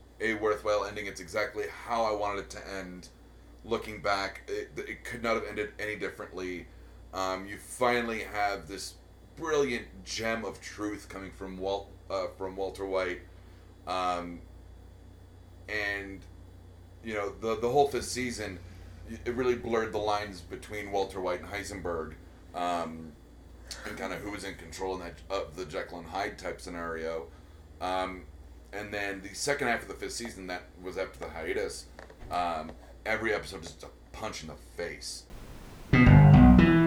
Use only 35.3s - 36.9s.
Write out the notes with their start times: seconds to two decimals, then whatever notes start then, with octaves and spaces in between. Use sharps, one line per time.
35.93 B2
36.06 G1
36.33 B1
36.58 E3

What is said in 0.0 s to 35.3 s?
a worthwhile ending. It's exactly how I wanted it to end. Looking back, it, it could not have ended any differently. Um, you finally have this brilliant gem of truth coming from Walt uh, from Walter White, um, and you know the the whole fifth season. It really blurred the lines between Walter White and Heisenberg. Um, and kind of who was in control in that of the Jekyll and Hyde type scenario. Um, and then the second half of the fifth season, that was after the hiatus. Um, every episode is just a punch in the face.